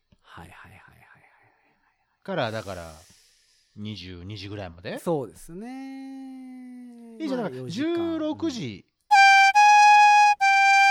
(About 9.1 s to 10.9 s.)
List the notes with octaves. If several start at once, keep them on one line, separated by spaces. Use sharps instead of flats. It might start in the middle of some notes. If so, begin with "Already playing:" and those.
G#5
G5
G#5
G5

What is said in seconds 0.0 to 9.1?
はいはいはいはいから、だから、22時ぐらいまはい。で？そうですね。いいじゃん、だまあから、4時間16時